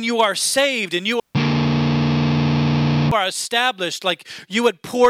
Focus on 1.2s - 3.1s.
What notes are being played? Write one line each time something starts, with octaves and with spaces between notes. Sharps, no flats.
D3 A#3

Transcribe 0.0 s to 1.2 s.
you are saved and you